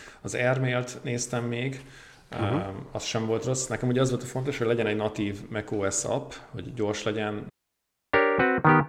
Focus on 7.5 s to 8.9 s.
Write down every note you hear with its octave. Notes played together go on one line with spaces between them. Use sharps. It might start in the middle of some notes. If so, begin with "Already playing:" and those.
D4 G4 A#4 C#5
C4 F#4 B4
D#3 B3 G4